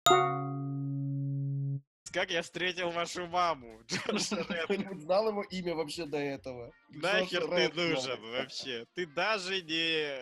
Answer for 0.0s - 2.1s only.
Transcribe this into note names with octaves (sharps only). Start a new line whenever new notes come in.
C#3 F#4 F5 D#6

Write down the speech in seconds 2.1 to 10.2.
«Как я встретил вашу маму»? Кто-нибудь знал его имя вообще до этого? Нахер ты нужен вообще? Ты даже не